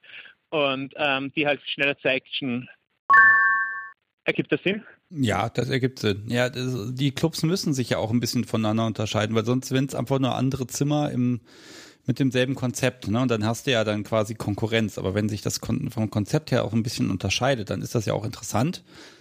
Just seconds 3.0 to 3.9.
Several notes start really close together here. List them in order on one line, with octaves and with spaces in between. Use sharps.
C#6 A6 G6